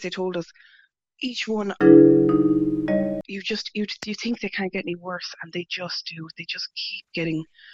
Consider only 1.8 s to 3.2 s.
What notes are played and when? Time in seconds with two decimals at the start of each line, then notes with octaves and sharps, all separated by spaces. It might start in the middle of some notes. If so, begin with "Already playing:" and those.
1.81 C#3 F#3 D4 E4 G#4 B4
2.29 D#4
2.88 G3 C#5 D#5